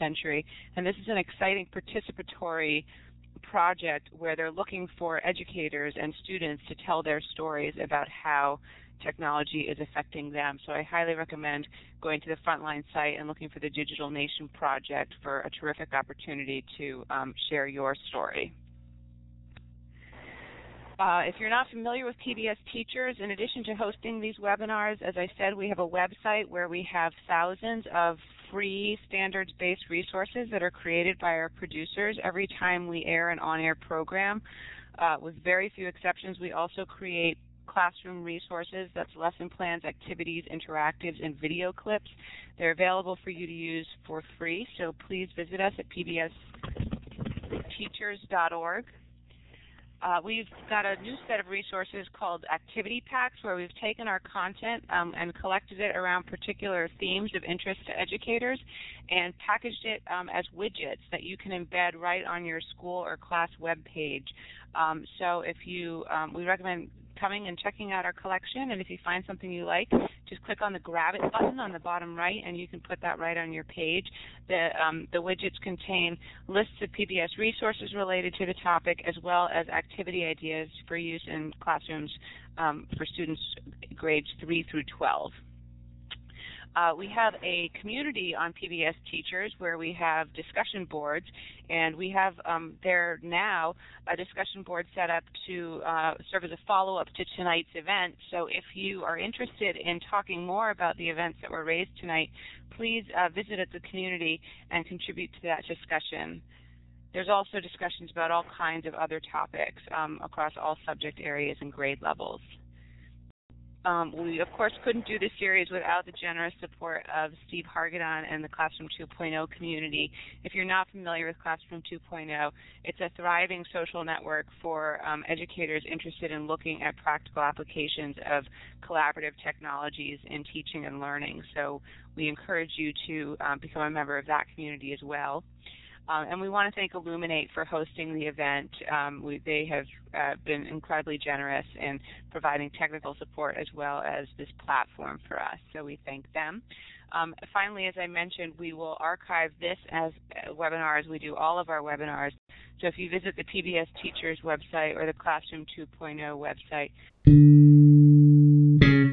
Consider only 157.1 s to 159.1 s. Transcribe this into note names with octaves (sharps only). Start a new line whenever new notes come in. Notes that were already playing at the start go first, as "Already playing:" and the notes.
D3
C#3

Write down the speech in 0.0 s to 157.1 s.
century. And this is an exciting participatory project where they're looking for educators and students to tell their stories about how technology is affecting them. So I highly recommend going to the Frontline site and looking for the Digital Nation Project for a terrific opportunity to um, share your story. Uh, if you're not familiar with PBS Teachers, in addition to hosting these webinars, as I said, we have a website where we have thousands of free standards-based resources that are created by our producers every time we air an on-air program. Uh, with very few exceptions, we also create classroom resources. That's lesson plans, activities, interactives, and video clips. They're available for you to use for free, so please visit us at pbsteachers.org. Uh, we've got a new set of resources called Activity Packs where we've taken our content um, and collected it around particular themes of interest to educators and packaged it um, as widgets that you can embed right on your school or class web page. Um, so if you, um, we recommend coming and checking out our collection. And if you find something you like, just click on the Grab It button on the bottom right, and you can put that right on your page. The, um, the widgets contain lists of PBS resources related to the topic, as well as activity ideas for use in classrooms um, for students grades 3 through 12. Uh, we have a community on PBS Teachers where we have discussion boards, and we have um, there now a discussion board set up to uh, serve as a follow-up to tonight's event. So if you are interested in talking more about the events that were raised tonight, please uh, visit the community and contribute to that discussion. There's also discussions about all kinds of other topics um, across all subject areas and grade levels. Um, we, of course, couldn't do this series without the generous support of Steve Hargadon and the Classroom 2.0 community. If you're not familiar with Classroom 2.0, it's a thriving social network for um, educators interested in looking at practical applications of collaborative technologies in teaching and learning. So we encourage you to um, become a member of that community as well. Um, and we want to thank Elluminate for hosting the event. Um, we, they have uh, been incredibly generous in providing technical support as well as this platform for us, so we thank them. Um, finally, as I mentioned, we will archive this as a webinar as we do all of our webinars. So if you visit the PBS Teachers website or the Classroom 2.0 website,